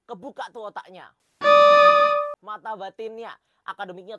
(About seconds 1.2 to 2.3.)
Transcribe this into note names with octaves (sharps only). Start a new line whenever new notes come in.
D5 D#6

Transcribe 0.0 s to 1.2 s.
kebuka tuh otaknya,